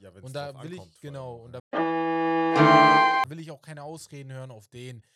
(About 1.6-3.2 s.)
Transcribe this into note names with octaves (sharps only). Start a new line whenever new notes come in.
E3
D3 D#3 A3 G5 C6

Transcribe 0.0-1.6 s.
Ja, und da will ankommt, ich, allem genau, auch, und ja.